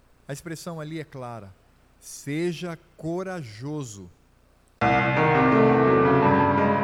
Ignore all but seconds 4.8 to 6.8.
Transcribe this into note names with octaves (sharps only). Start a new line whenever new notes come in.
C2
C2
D#3
C3
A3
E2
F#3
C#3
G2
G2
G#3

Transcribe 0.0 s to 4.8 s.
A expressão ali é clara. Seja corajoso,